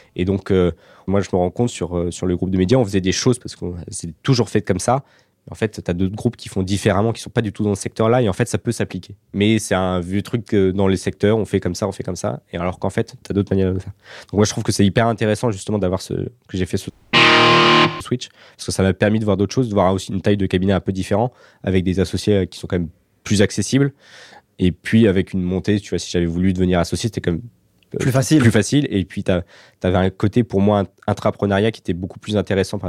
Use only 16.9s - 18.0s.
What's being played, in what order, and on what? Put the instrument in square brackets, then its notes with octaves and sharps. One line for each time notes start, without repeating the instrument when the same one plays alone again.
[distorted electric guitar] A#2 D#3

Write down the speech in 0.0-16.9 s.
Et donc, euh, moi, je me rends compte sur, euh, sur le groupe de médias, on faisait des choses parce que c'est toujours fait comme ça. En fait, tu as d'autres groupes qui font différemment, qui sont pas du tout dans ce secteur-là, et en fait, ça peut s'appliquer. Mais c'est un vieux truc que dans les secteurs, on fait comme ça, on fait comme ça, et alors qu'en fait, tu as d'autres manières de faire. Donc moi, je trouve que c'est hyper intéressant justement d'avoir ce que j'ai fait ce